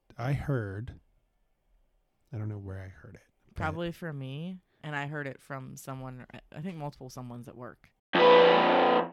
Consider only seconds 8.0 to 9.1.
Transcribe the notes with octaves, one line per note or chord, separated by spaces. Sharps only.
F2 B4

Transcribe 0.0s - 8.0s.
I heard. I don't know where I heard it. Probably for me. And I heard it from someone, I think multiple someone's at work.